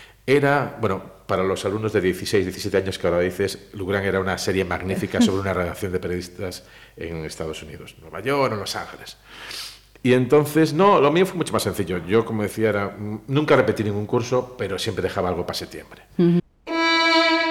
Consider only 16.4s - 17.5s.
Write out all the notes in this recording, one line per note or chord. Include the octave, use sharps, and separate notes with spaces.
E4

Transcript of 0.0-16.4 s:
Era, bueno, para los alumnos de 16, 17 años que ahora dices, Lugran era una serie magnífica sobre una redacción de periodistas en Estados Unidos, Nueva York o Los Ángeles. Y entonces, no, lo mío fue mucho más sencillo. Yo, como decía, era, mm, nunca repetí ningún curso, pero siempre dejaba algo para septiembre.